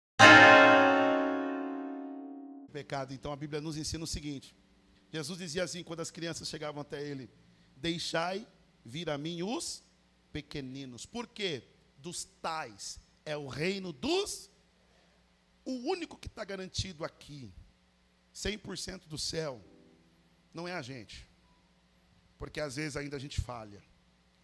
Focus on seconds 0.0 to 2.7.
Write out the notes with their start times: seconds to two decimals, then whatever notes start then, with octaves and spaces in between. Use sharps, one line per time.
0.19 C4 C#4 D#4 F4 F#4 A4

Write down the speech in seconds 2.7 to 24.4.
pecado. Então a Bíblia nos ensina o seguinte: Jesus dizia assim quando as crianças chegavam até ele: Deixai vir a mim os pequeninos. Por quê? Dos tais é o reino dos. O único que está garantido aqui, 100% do céu, não é a gente. Porque às vezes ainda a gente falha.